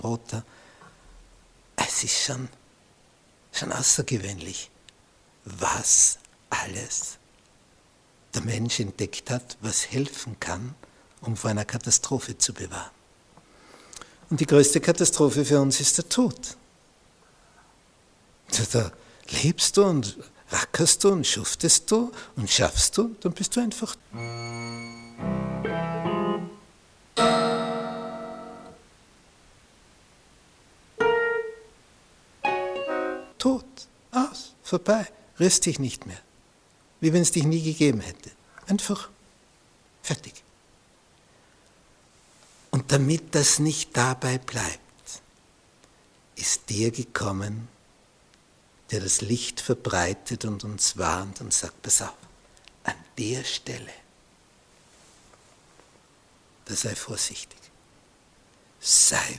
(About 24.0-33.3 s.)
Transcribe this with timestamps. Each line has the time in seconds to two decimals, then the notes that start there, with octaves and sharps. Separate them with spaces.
24.12 A#2 C#7
25.18 C2 E3
25.65 E3 A4 G6
26.05 F3 G3 G#3
27.17 F#2 D3 E3 A3 A#3 C#4
31.00 A4 A#4
32.45 F#4 C#5 D#5 G#5
32.76 C#5
32.88 C4 D#4 F#4